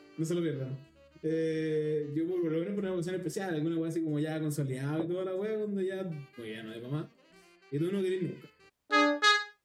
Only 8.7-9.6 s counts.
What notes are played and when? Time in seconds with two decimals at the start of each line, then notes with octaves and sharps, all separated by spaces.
8.92 D4 G#4
9.23 G#4